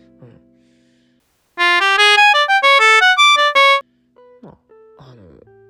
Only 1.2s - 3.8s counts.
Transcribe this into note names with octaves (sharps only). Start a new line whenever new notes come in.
F4
G4
G#4
G#5
D5
G5
C#5
A4
F#5
D6
D5
C#5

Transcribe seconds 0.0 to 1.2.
うん。